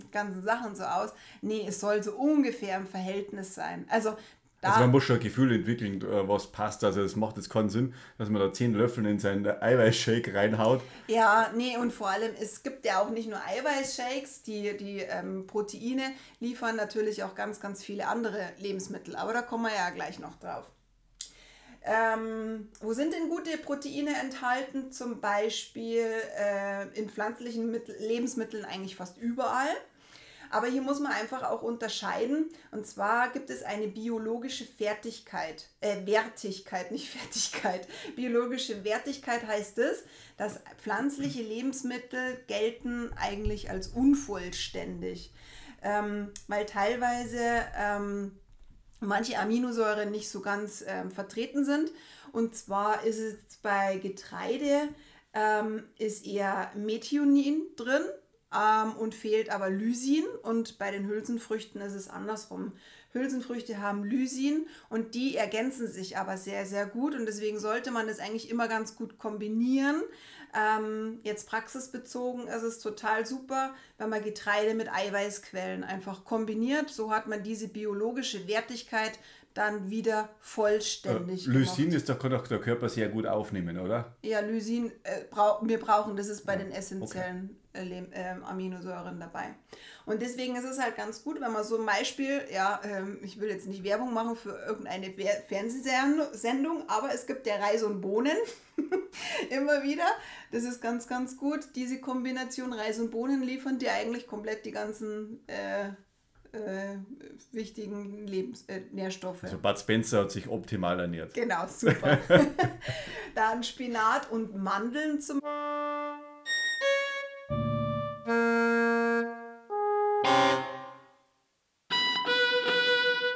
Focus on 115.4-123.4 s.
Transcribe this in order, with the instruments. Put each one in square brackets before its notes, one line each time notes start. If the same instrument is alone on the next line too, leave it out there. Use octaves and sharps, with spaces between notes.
[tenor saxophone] D4
[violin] A#6
C#5
[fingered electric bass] D2 A#2 [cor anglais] D5
[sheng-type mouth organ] A#3
[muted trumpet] G#4
[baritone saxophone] C3 [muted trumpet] C#4 [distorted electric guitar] C#5 G5
[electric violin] B5
B4
B4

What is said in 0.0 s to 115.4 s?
ganzen Sachen so aus. Nee, es soll so ungefähr im Verhältnis sein. Also da also man muss schon ein Gefühl entwickeln, äh, was passt. Also es macht jetzt keinen Sinn, dass man da zehn Löffel in seinen Eiweißshake reinhaut. Ja, nee, und vor allem, es gibt ja auch nicht nur Eiweißshakes, die, die ähm, Proteine liefern natürlich auch ganz, ganz viele andere Lebensmittel. Aber da kommen wir ja gleich noch drauf. Ähm, wo sind denn gute Proteine enthalten? Zum Beispiel äh, in pflanzlichen Mittel Lebensmitteln eigentlich fast überall. Aber hier muss man einfach auch unterscheiden. Und zwar gibt es eine biologische Fertigkeit, äh, Wertigkeit, nicht Fertigkeit. Biologische Wertigkeit heißt es, dass pflanzliche Lebensmittel gelten eigentlich als unvollständig. Ähm, weil teilweise ähm, manche Aminosäuren nicht so ganz ähm, vertreten sind. Und zwar ist es bei Getreide ähm, ist eher Methionin drin ähm, und fehlt aber Lysin und bei den Hülsenfrüchten ist es andersrum. Hülsenfrüchte haben Lysin und die ergänzen sich aber sehr, sehr gut und deswegen sollte man das eigentlich immer ganz gut kombinieren. Ähm, jetzt praxisbezogen ist es total super, wenn man Getreide mit Eiweißquellen einfach kombiniert. So hat man diese biologische Wertigkeit dann wieder vollständig. Äh, Lysin ist doch, kann doch der Körper sehr gut aufnehmen, oder? Ja, Lysin äh, brau wir brauchen, das ist bei ja. den essentiellen okay. äh, Aminosäuren dabei. Und deswegen ist es halt ganz gut, wenn man so ein Beispiel, ja, ähm, ich will jetzt nicht Werbung machen für irgendeine Fernsehsendung, aber es gibt der Reis und Bohnen immer wieder. Das ist ganz, ganz gut. Diese Kombination Reis und Bohnen liefern dir eigentlich komplett die ganzen äh, äh, wichtigen Lebens äh, Nährstoffe. Also Bud Spencer hat sich optimal ernährt. Genau, super. Dann Spinat und Mandeln zum